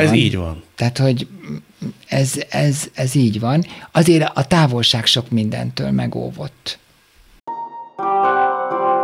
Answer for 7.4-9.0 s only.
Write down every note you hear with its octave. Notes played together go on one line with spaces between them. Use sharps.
A#5
G3 G4
C4 F#5
G3 F4 D5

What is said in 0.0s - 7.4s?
Ez így van. Tehát, hogy ez, ez, ez így van. Azért a távolság sok mindentől megóvott.